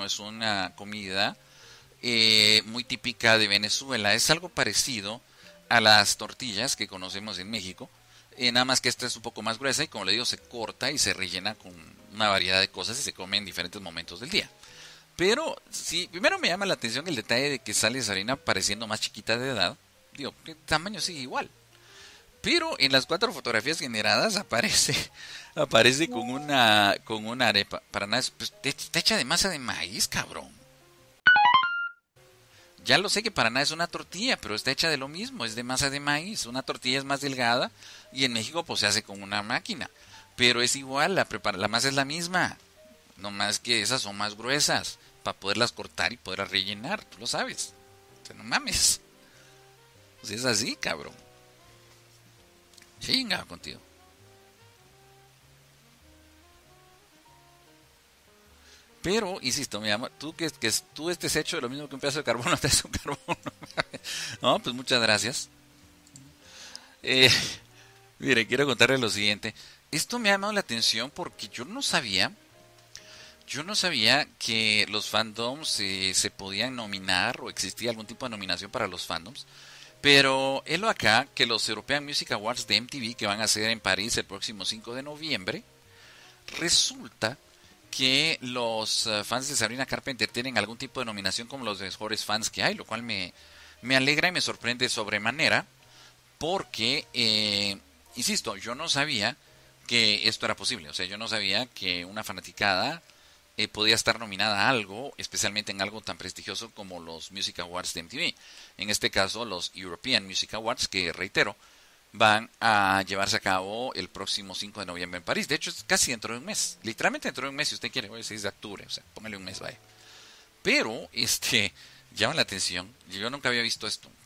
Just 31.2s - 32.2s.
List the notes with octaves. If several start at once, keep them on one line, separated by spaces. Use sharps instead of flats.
F#6
G#5
B5
C6
F6